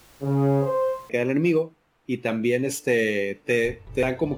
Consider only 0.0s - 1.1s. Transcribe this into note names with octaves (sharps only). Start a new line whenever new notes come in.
C#3
C5